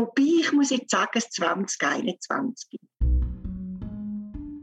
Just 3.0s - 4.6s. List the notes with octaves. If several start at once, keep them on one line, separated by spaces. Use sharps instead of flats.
B1
F#3
F#3
G#3
D4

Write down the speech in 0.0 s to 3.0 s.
Wobei, ich muss jetzt sagen, es 2021.